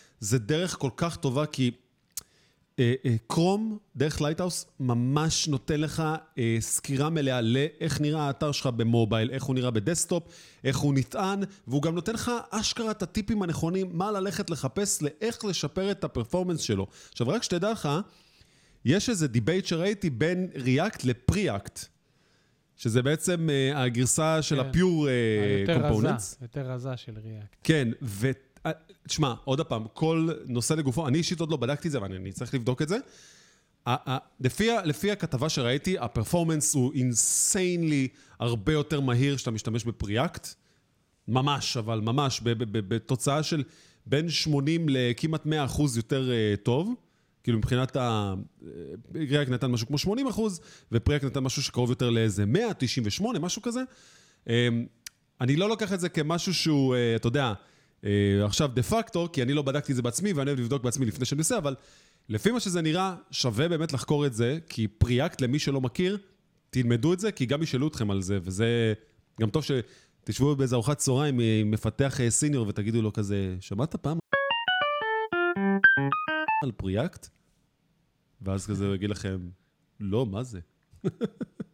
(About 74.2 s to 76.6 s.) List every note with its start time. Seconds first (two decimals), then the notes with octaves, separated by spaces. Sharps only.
74.33 C#5
74.51 A#5
74.68 F#5
74.81 D5
75.01 A4
75.33 F4
75.56 G3
75.84 G6
75.97 C#3
76.12 D#6
76.28 D#4
76.48 A5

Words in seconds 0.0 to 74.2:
זה דרך כל כך טובה, כי... Chrome, אה, אה, דרך Lighthouse, ממש נותן לך אה, סקירה מלאה לאיך נראה האתר שלך במובייל, איך הוא נראה בדסקטופ, איך הוא נטען, והוא גם נותן לך אשכרה את הטיפים הנכונים, מה ללכת לחפש לאיך לשפר את ה performance שלו. עכשיו, רק שתדע לך, יש איזה debate שראיתי בין React ל Preact. שזה בעצם הגרסה של ה pure components. היותר רזה, יותר רזה של React. כן, ו... אה, תשמע, עוד פעם, כל נושא לגופו, אני אישית עוד לא בדקתי את זה, אבל אני צריך לבדוק את זה. לפי, לפי הכתבה שראיתי, ה performance הוא insanely הרבה יותר מהיר כשאתה משתמש ב Preact. ממש, אבל ממש, בתוצאה של בין 80 לכמעט 100 אחוז יותר אה, טוב. כאילו מבחינת ה... React נתן משהו כמו 80 אחוז, ו Preact נתן משהו שקרוב יותר לאיזה 198, משהו כזה. אמ, אני לא לוקח את זה כמשהו שהוא, אתה יודע, אה, עכשיו, דה פקטו, כי אני לא בדקתי את זה בעצמי, ואני אוהב לבדוק בעצמי לפני שאני עושה, אבל לפי מה שזה נראה, שווה באמת לחקור את זה, כי Preact, למי שלא מכיר, תלמדו את זה, כי גם ישאלו אתכם על זה, וזה גם טוב שתשבו באיזה ארוחת צהריים עם מפתח אה, סיניור ותגידו לו כזה, שמעת פעם